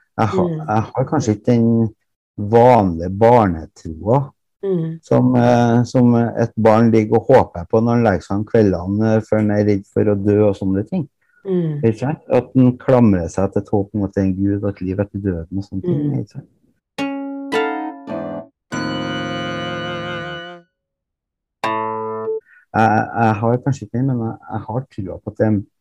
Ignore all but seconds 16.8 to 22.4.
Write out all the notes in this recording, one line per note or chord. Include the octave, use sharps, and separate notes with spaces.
C#4
D#4 A4 F5 F#5 A5 B5
E2 G#2 D4
D#2 A2 F3 C4 F#6
A2